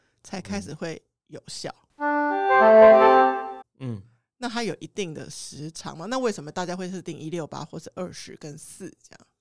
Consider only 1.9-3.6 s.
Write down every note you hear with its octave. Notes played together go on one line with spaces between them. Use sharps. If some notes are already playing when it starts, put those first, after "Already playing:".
D4
G4
C5
A3 A4
C5
C4 G4
A4